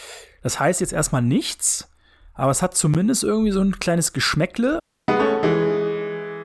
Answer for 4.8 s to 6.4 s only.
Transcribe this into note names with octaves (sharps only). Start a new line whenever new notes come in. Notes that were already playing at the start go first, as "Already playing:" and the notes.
G#3 B3
A3 C#4
E3 G#3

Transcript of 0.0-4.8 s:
Das heißt jetzt erstmal nichts, aber es hat zumindest irgendwie so ein kleines Geschmäckle.